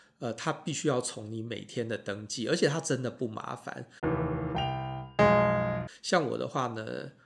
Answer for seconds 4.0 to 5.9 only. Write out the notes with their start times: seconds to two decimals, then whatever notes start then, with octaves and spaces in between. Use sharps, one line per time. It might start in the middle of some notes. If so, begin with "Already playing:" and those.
4.03 F1 D#2 E3
4.55 C2 G5 F7
5.19 B1 F2 G#3